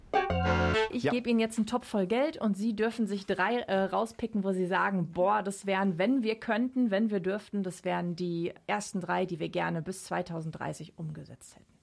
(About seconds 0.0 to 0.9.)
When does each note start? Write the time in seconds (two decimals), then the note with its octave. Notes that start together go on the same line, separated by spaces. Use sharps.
0.14 F#4 G4 F#5 G#5
0.30 F2 C5 F#5 F6
0.45 D2
0.73 A3